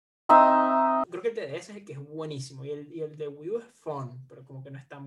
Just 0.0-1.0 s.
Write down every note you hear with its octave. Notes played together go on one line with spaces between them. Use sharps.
C4 D#4 D#5 E5